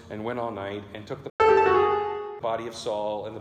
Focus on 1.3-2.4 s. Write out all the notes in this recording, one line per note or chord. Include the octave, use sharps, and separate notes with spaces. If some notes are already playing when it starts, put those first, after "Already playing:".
A4
G4
A5
F#4
G#4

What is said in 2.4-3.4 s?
body of Saul and the